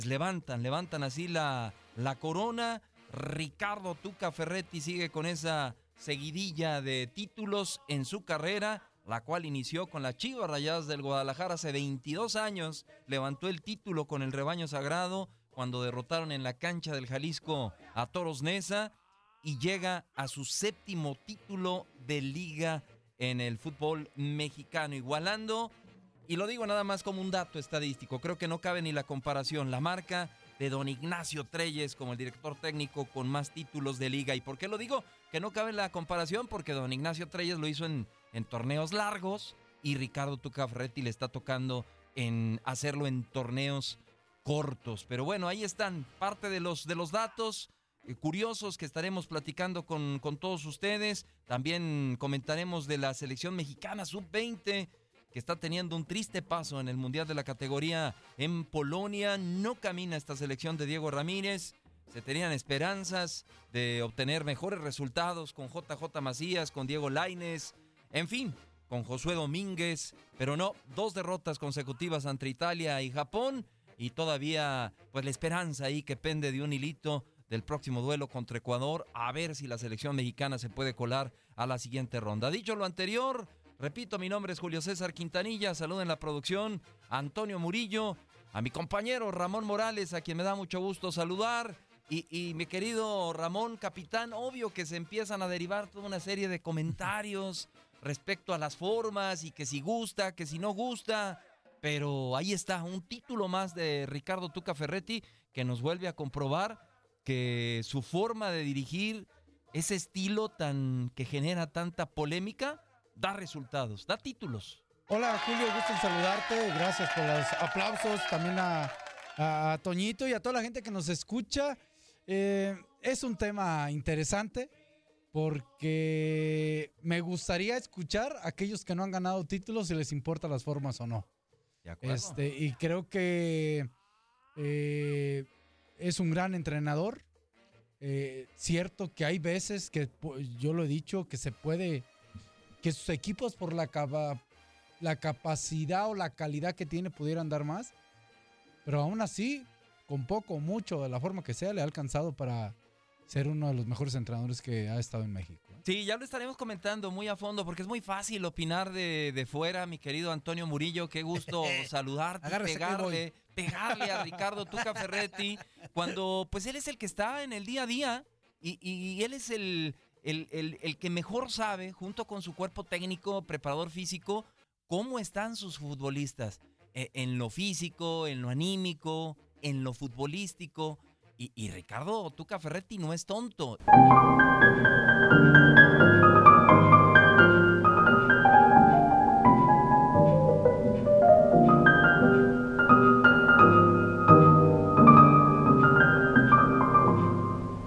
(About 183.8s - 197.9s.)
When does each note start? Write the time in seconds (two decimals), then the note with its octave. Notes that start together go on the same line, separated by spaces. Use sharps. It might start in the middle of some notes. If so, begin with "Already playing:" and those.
183.88 G#5
183.93 C2 C3 G3 B3 G5
184.11 C6
184.16 D6
184.39 G6
184.61 B2 G3 B3 G#6
184.85 G6
185.08 G6
185.23 G6
185.30 D#2 D3 G3 B3 F6
185.55 G6
185.77 G#6
186.00 G#2 F3 B3 F6
186.23 D#6
186.35 D#6
186.46 D6
186.69 G#2 D#3 G#3 B3 C6
186.92 D6
187.15 G6
187.38 G#2 F3 B3 F6
187.85 D#6
187.97 D#6
188.06 B2 G3 B3 F6
188.30 G6
188.45 G5
188.53 G#5
188.71 G#5
188.76 D2 D3 G3 G5
188.93 F5
189.11 G5
189.20 G#5
189.28 G5
189.45 D2 C3 F3 B5
189.68 G#5
189.91 G#5
190.14 G2 D#3 G#3 D5
190.32 C5
190.49 B4
190.65 B4
190.83 B2 G#3 B3
191.06 D5
191.22 F5
191.28 D#5
191.52 D#2 D3 F3 B3 F5
191.69 D#6
191.86 G6
192.04 F6
192.21 B2 G3 B3
192.79 F6
192.89 B2 G3 B3 D#6
193.24 F6
193.48 F6
193.59 G#2 F3 B3 D#6
194.28 G2 D#3 B3 D#6
194.97 D#2 D3 G#3 D#6
195.07 D6
195.17 D#6
195.66 D2 C3 G3 B3 D#6
195.83 F6
195.96 F6
196.00 G6
196.35 C2 B2 G#3 B3 G6
196.52 D6
196.58 D#6
196.81 C6
196.94 D6
197.04 G#2 F3 B3 C6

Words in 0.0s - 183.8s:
levantan, levantan así la, la corona. Ricardo Tuca Ferretti sigue con esa seguidilla de títulos en su carrera, la cual inició con las Chivas Rayadas del Guadalajara hace 22 años. Levantó el título con el rebaño sagrado cuando derrotaron en la cancha del Jalisco a Toros Neza y llega a su séptimo título de liga en el fútbol mexicano, igualando, y lo digo nada más como un dato estadístico, creo que no cabe ni la comparación, la marca don Ignacio Treyes como el director técnico con más títulos de liga. ¿Y por qué lo digo? Que no cabe la comparación porque don Ignacio Treyes lo hizo en, torneos largos y Ricardo Tuca Ferretti le está tocando en hacerlo en torneos cortos. Pero bueno, ahí están parte de los, de los datos eh, curiosos que estaremos platicando con, con todos ustedes. También comentaremos de la selección mexicana sub-20 que está teniendo un triste paso en el Mundial de la categoría en Polonia. No camina esta selección de Diego Ramírez. Se tenían esperanzas de obtener mejores resultados con JJ Macías, con Diego Laines, en fin, con Josué Domínguez, pero no, dos derrotas consecutivas entre Italia y Japón y todavía pues la esperanza ahí que pende de un hilito del próximo duelo contra Ecuador, a ver si la selección mexicana se puede colar a la siguiente ronda. Dicho lo anterior, Repito, mi nombre es Julio César Quintanilla. Saludo en la producción Antonio Murillo, a mi compañero Ramón Morales, a quien me da mucho gusto saludar. Y, mi querido Ramón, capitán, obvio que se empiezan a derivar toda una serie de comentarios respecto a las formas y que si gusta, que si no gusta. Pero ahí está, un título más de Ricardo Tuca Ferretti que nos vuelve a comprobar que su forma de dirigir, ese estilo tan que genera tanta polémica, da resultados, da títulos. Hola Julio, gusto en saludarte. Gracias por los aplausos. También a, a Toñito y a toda la gente que nos escucha. Eh, es un tema interesante porque me gustaría escuchar a aquellos que no han ganado títulos si les importa las formas o no. Este, y creo que eh, es un gran entrenador. Eh, cierto que hay veces que yo lo he dicho que se puede que sus equipos por la, la capacidad o la calidad que tiene pudieran dar más, pero aún así con poco o mucho, de la forma que sea, le ha alcanzado para ser uno de los mejores entrenadores que ha estado en México. ¿eh? Sí, ya lo estaremos comentando muy a fondo, porque es muy fácil opinar de, de fuera, mi querido Antonio Murillo. Qué gusto saludarte, pegarle, pegarle a Ricardo Tuca Ferretti, cuando pues él es el que está en el día a día y, y él es el, el, el, el que mejor sabe, junto con su cuerpo técnico, preparador físico, cómo están sus futbolistas. E, en lo físico, en lo anímico, en lo futbolístico. Y, Ricardo Tuca Ferretti no es tonto.